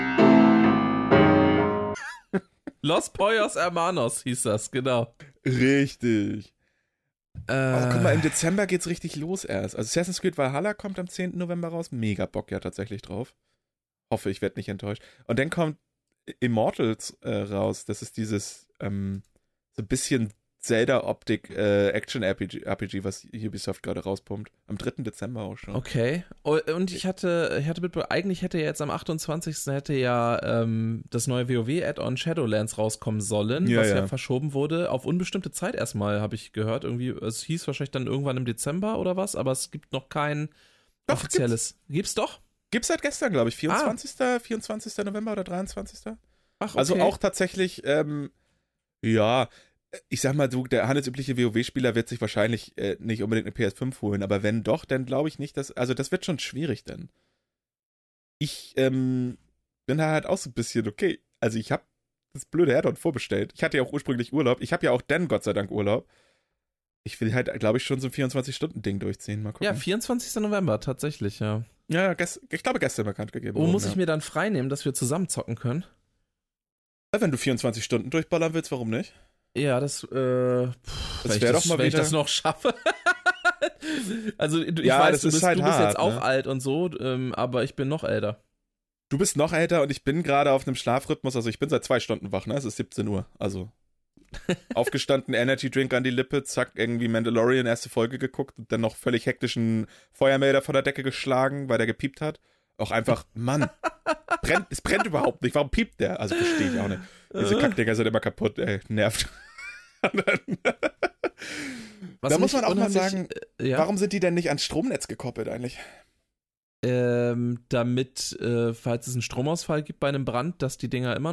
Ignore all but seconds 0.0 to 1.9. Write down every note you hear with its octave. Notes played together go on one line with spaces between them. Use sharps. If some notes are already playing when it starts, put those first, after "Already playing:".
Already playing: C2
C3 E3 A3
G#1
F#2 D#3 G#3 C#4
G#2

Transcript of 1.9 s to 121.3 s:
Los Poyos Hermanos hieß das, genau. Richtig. Äh, guck mal, im Dezember geht's richtig los erst. Also Assassin's Creed Valhalla kommt am 10. November raus. Mega Bock ja tatsächlich drauf. Hoffe, ich werde nicht enttäuscht. Und dann kommt Immortals äh, raus. Das ist dieses ähm, so ein bisschen Zelda-Optik äh, Action-RPG, RPG, was Ubisoft gerade rauspumpt. Am 3. Dezember auch schon. Okay. Oh, Und ich hatte, ich hatte mit, eigentlich hätte ja jetzt am 28. hätte ja ähm, das neue WoW-Add-on Shadowlands rauskommen sollen, Ja, was ja. ja. verschoben wurde. Auf unbestimmte Zeit erstmal, habe ich gehört. Irgendwie, es hieß wahrscheinlich dann irgendwann im Dezember oder was, aber es gibt noch kein Doch, offizielles. Gibt's doch? Gibt's seit gestern, glaube ich. 24. 24. November oder 23. Ach, okay. Also auch tatsächlich, ähm, ja, ich sag mal, du, der handelsübliche WoW-Spieler wird sich wahrscheinlich äh, nicht unbedingt eine PS5 holen, aber wenn doch, dann glaube ich nicht, dass, also das wird schon schwierig dann. Ich ähm, bin da halt auch so ein bisschen, okay, also ich habe das blöde Add-on vorbestellt. Ich hatte ja auch ursprünglich Urlaub. Ich habe ja auch dann Gott sei Dank Urlaub. Ich will halt, glaube ich, schon so ein 24-Stunden-Ding durchziehen. Mal gucken. Ja, 24. November, tatsächlich, ja. Ja, gest, ich glaube gestern bekannt gegeben. Wo worden, muss ja. ich mir dann frei nehmen, dass wir zusammen zocken können? Wenn du 24 Stunden durchballern willst, warum nicht? Ja, das, äh, pff, ich das, doch mal wenn ich wieder- das noch schaffe. also, du- ich Ja, weiß, du ist bist, halt du bist hart, jetzt auch ne? alt und so, ähm, aber ich bin noch älter. Du bist noch älter und ich bin gerade auf einem Schlafrhythmus, also ich bin seit zwei Stunden wach, ne? Es ist 17 Uhr, also. Aufgestanden, Energy Drink an die Lippe, zack, irgendwie Mandalorian erste Folge geguckt und dann noch völlig hektischen Feuermelder von der Decke geschlagen, weil der gepiept hat. Auch einfach, Mann, brennt, es brennt überhaupt nicht. Warum piept der? Also verstehe ich auch nicht. Diese Kackdinger sind immer kaputt, ey, nervt. Was Da muss man auch mal sagen, äh, ja, Warum sind die denn nicht ans Stromnetz gekoppelt eigentlich? ähm, damit, äh, falls es einen Stromausfall gibt bei einem Brand, dass die Dinger immer